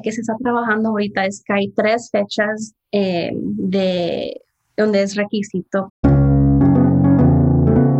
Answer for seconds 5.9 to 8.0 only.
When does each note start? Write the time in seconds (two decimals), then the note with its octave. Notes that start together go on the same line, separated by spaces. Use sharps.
6.04 C#2 C#3 C#4
6.61 F#2 C#3 C#4
6.75 B3
7.04 C#4
7.19 E2 C#3 B3
7.67 A3
7.76 C#3 B3